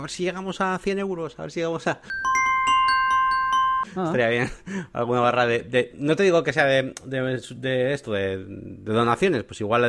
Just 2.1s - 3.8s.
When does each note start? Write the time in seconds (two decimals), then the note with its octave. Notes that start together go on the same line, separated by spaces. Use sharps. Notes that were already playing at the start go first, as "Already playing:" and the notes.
Already playing: G6
2.25 C6
2.35 C7
2.46 C6
2.67 C6 F7
2.88 G6
3.11 C6
3.31 G6
3.53 C6